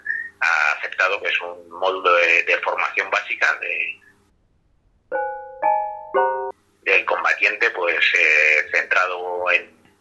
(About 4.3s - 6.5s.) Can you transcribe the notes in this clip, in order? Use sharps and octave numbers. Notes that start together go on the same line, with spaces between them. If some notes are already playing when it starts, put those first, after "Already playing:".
B4 C5 G#5
D#5 G#5 A5
G4 G#4 C5 F#5 A#5